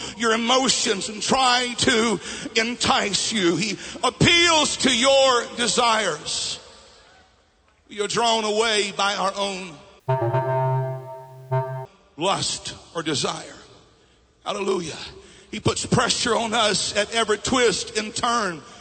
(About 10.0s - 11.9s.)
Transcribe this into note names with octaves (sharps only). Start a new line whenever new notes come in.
C3
A#2
C3
C3
C3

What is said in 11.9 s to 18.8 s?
lust or desire. Hallelujah. He puts pressure on us at every twist and turn